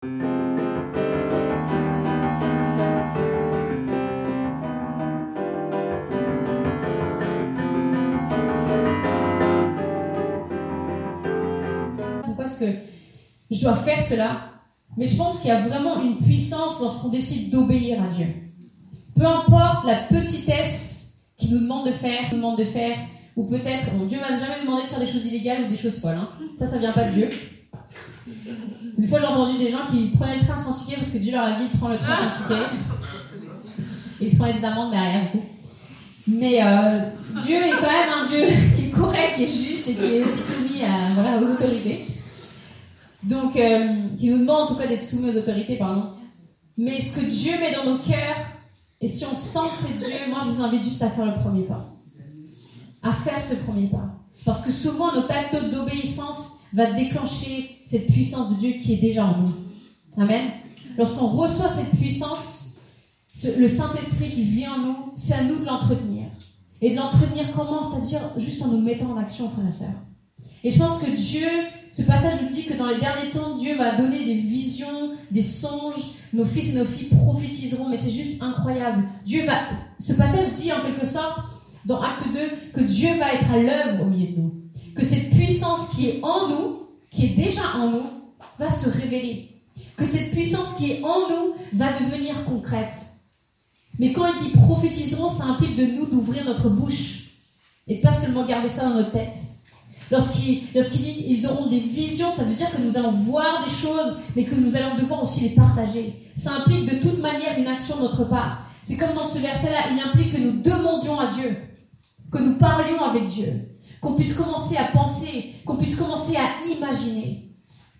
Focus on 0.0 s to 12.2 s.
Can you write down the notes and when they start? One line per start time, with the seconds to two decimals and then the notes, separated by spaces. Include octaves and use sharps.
0.02 C3
0.20 F3 G#3 C4
0.39 C3
0.57 F3 G#3 C4
0.75 D2
0.94 D3 G3 C4 D#4
1.12 D2
1.30 D3 G3 C4 D#4
1.50 D#2
1.68 D#3 G3 B3
1.85 D#2
2.05 D#3 G3 B3
2.22 D#2
2.41 D#3 G#3 B3 D#4
2.59 D#2
2.78 D#3 G#3 B3 D#4
2.96 D#2
3.15 D3 G3
3.33 D#2
3.52 D3 G3
3.70 C3
3.88 G3 C4
4.07 C3
4.25 G3 C4
4.44 D#2
4.61 D#3 B3 D#4
4.80 D#2
4.99 D#3 B3 D#4
5.17 D#3
5.36 G3 D4 F4 B4
5.53 D#3
5.72 G3 D4 F4 B4
5.91 D2
6.09 C3 G3 B3 D4
6.27 D2
6.45 C3 G3 B3 D4
6.65 D2
6.82 D3 F3 G#3
7.01 D2
7.19 D3 F3 G#3
7.38 C3
7.55 F3 B3
7.74 C3
7.93 F3 B3
8.12 D#2
8.30 D3 G#3 B3 D#4
8.48 D#2
8.66 D3 G#3 B3 D#4
8.85 G2
9.03 F3 G#3 C4 F4
9.22 G2
9.40 F3 G#3 C4 F4
9.59 D#3
9.76 G3 D4 G#4
9.95 D#3
10.14 G3 D4 G#4
10.33 F2
10.50 D#3 G3 C4
10.69 F2
10.87 D#3 G3 C4
11.05 F2
11.24 D3 F3 C4 G4
11.42 F2
11.61 D3 F3 C4 G4
11.79 B2
11.98 G#3 B3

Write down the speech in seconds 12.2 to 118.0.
Pourquoi est-ce que je dois faire cela mais je pense qu'il y a vraiment une puissance lorsqu'on décide d'obéir à Dieu peu importe la petitesse qu'il nous demande de faire, nous demande de faire, ou peut-être, bon, Dieu m'a jamais demandé de faire des choses illégales ou des choses folles. Hein. Ça, ça vient pas de Dieu. Une fois, j'ai entendu des gens qui prenaient le train sans ticket parce que Dieu leur a dit de prendre le train sans ticket. Et ils se prenaient des amendes derrière. Mais euh, Dieu est quand même un Dieu qui est correct, qui est juste et qui est aussi soumis à, voilà, aux autorités. Donc, euh, qui nous demande en tout cas d'être soumis aux autorités, pardon. Mais ce que Dieu met dans nos cœurs, et si on sent que c'est Dieu, moi je vous invite juste à faire le premier pas. À faire ce premier pas. Parce que souvent notre acte d'obéissance va déclencher cette puissance de Dieu qui est déjà en nous. Amen. Lorsqu'on reçoit cette puissance, le Saint-Esprit qui vient en nous, c'est à nous de l'entretenir. Et de l'entretenir comment? C'est-à-dire juste en nous mettant en action, frères et sœurs. Et je pense que Dieu, ce passage nous dit que dans les derniers temps, Dieu va donner des visions, des songes, nos fils et nos filles prophétiseront, mais c'est juste incroyable. Dieu va, ce passage dit en quelque sorte, dans Acte 2, que Dieu va être à l'œuvre au milieu de nous. Que cette puissance qui est en nous, qui est déjà en nous, va se révéler. Que cette puissance qui est en nous va devenir concrète. Mais quand il dit prophétiseront, ça implique de nous d'ouvrir notre bouche et de pas seulement garder ça dans notre tête. Lorsqu'il dit ils auront des visions, ça veut dire que nous allons voir des choses, mais que nous allons devoir aussi les partager. Ça implique de toute manière une action de notre part. C'est comme dans ce verset-là, il implique que nous demandions à Dieu, que nous parlions avec Dieu, qu'on puisse commencer à penser, qu'on puisse commencer à imaginer.